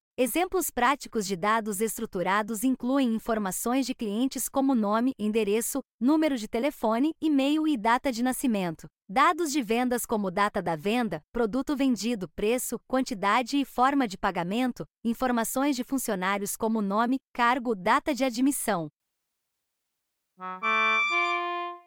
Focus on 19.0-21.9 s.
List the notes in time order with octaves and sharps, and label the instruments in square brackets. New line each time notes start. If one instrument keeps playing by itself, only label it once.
[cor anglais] F#3
[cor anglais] A3 [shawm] D6
[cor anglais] F4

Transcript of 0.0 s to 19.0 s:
Exemplos práticos de dados estruturados incluem informações de clientes como nome, endereço, número de telefone, e-mail e data de nascimento. Dados de vendas como data da venda, produto vendido, preço, quantidade e forma de pagamento, informações de funcionários como nome, cargo, data de admissão,